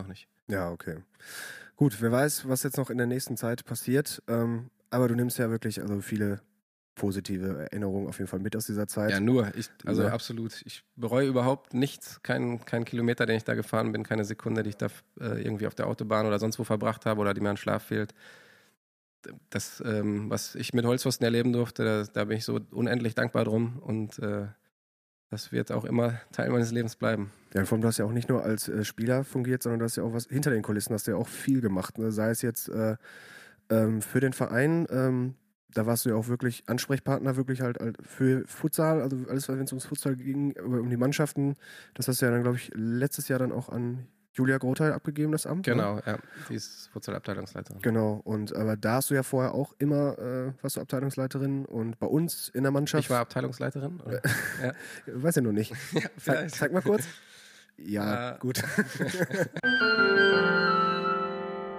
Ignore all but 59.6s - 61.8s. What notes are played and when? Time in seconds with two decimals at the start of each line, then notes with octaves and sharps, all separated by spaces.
59.63 B3 G6
59.80 A3 F6
59.98 G3 F6
60.16 G3 G6
60.32 F3 F6
60.55 F6
60.67 E6